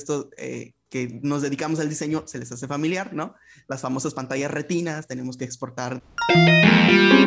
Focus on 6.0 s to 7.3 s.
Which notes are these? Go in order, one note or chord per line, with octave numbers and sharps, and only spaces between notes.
A#5 F6
E3 F4 F5
D#5
F2 G#3 A#3
G3 F4
C4 C#4 G#4